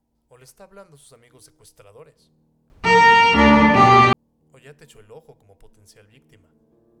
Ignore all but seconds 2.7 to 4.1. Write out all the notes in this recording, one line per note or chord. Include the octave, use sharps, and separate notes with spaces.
A#4
D2 D4
B2 G4